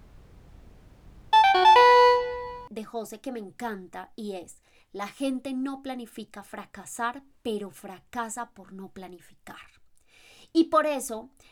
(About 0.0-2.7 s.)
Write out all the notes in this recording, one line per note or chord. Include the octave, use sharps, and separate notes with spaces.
A5
G5
F#4
A5
B4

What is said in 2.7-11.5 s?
de José que me encanta y es, la gente no planifica fracasar, pero fracasa por no planificar. Y por eso